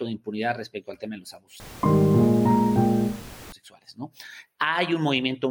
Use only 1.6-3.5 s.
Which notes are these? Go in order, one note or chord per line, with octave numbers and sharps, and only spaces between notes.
G#2 D#3 G3 C6
A#2 G#3
A#2 G#3 A#5
A#2 G#3 G5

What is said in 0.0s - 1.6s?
de impunidad respecto al tema de los abusos